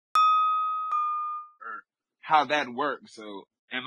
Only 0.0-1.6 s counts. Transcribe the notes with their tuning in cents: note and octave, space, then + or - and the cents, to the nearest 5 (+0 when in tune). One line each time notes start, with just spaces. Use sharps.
D#6 +20
D#6 -40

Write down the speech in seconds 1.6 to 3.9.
or how that works. So am